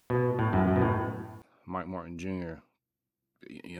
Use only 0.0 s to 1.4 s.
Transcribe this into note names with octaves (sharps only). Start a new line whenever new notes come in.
B2
A2
F#2
F#2
B2
A2